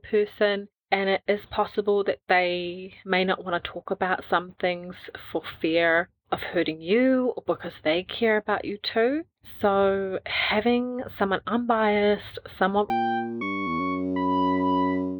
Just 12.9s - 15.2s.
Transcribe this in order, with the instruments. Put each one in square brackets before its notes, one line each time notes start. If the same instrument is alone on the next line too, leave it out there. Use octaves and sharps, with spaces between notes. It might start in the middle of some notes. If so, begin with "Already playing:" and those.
Already playing: [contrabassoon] A#2 [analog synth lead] G5
[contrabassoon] G2 [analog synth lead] C#6
[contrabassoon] E2
F#2
[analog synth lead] B5